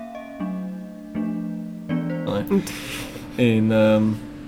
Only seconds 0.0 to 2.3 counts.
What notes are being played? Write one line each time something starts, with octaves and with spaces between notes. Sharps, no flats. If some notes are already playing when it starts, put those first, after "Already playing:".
Already playing: A#3 C#4 E5 F5
D#5
F#3 A3 D4
F3 A3 D4
E3 G#3 B3 D4 D5
C5